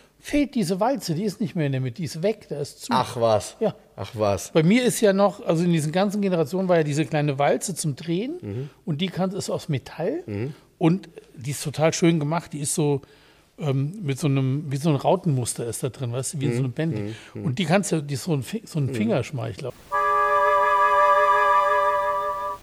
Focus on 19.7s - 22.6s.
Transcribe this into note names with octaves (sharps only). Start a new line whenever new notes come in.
G#4 D5 B5 D6